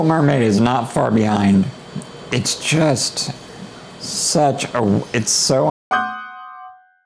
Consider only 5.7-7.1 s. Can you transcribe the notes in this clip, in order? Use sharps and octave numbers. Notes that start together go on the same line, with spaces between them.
F#5 C6 D6 D#6 F#6 G6